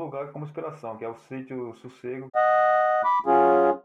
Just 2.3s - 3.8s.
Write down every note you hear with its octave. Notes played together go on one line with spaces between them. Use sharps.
D#5 F#5
B5 D6
F#3 C#4 F4 G#4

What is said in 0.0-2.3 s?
lugar como inspiração, que é o sítio Sossego,